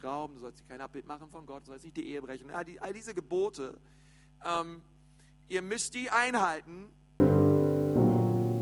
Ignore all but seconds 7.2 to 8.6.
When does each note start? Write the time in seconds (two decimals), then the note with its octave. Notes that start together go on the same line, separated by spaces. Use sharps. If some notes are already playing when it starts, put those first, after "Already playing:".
Already playing: G2 D3 G3 C4
7.95 A#2 F#3 C4 F#4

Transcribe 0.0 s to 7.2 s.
rauben, du sollst kein Abbild machen von Gott, du sollst nicht die Ehe brechen. All, die, all diese Gebote ähm, Ihr müsst die einhalten,